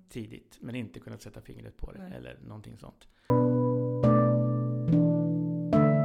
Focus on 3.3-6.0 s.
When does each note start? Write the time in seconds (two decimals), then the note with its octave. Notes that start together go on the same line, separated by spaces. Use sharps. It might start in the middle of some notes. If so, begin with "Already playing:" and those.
Already playing: B2 B3 D4 B4
4.03 B2 A3 D4 D5
4.88 E3 D4
5.73 D3 A3 D4 E5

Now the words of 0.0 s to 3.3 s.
tidigt. Men inte kunnat sätta fingret på det Nej. eller någonting sånt.